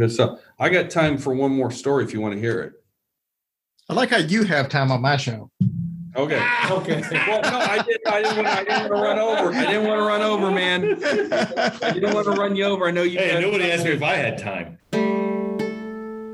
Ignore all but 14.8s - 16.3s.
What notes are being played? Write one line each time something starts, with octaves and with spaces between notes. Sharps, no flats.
G3 A3
A4